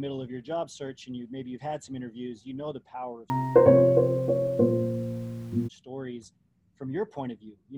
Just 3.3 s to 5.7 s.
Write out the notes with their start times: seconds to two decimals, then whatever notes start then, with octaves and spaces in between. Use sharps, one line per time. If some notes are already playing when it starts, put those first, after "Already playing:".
Already playing: C3 A#5
3.56 C5
3.66 C3 F3 C#5
3.97 C5
4.28 C#5
4.59 A#2 F3 C5
5.52 A#2 F3